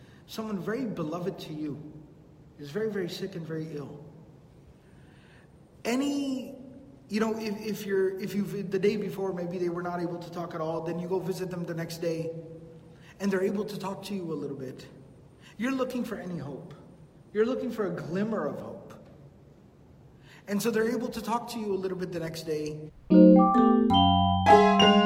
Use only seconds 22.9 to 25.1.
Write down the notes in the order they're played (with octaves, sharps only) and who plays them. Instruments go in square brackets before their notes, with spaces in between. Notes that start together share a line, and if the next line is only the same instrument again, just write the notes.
[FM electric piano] F#3 A3 D#4 [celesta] A4 C5
[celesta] G5 D6
[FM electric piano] A3 B3 [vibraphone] G4 A4
[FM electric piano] F#2 [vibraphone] F5 B5 [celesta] G5 G7
[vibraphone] G3 F5 C6 [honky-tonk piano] G#4 E5 G#5
[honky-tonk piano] G#3 F7 [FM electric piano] G5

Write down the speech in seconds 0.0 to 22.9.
Someone very beloved to you is very, very sick and very ill. Any, you know, if, if you're, if you've, the day before, maybe they were not able to talk at all, then you go visit them the next day and they're able to talk to you a little bit. You're looking for any hope. You're looking for a glimmer of hope. And so they're able to talk to you a little bit the next day.